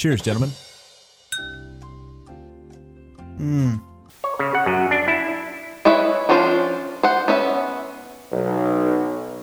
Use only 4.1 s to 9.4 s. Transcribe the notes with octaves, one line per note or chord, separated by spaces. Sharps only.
C#5
C#3
F#5
F#2
D4
E4
G#3 E4 B4 C#5 E5
F3 C#4 D4 F4 C5
C5 F#5
B3 C#4 E5
B1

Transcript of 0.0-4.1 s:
Cheers, gentlemen. Hmm.